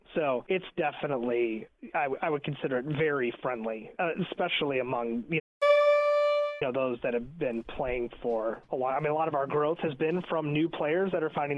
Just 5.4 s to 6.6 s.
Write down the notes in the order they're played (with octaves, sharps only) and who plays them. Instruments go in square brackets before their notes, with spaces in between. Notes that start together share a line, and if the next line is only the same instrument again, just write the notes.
[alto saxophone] D5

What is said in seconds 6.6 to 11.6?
know, those that have been playing for a while. I mean, a lot of our growth has been from new players that are finding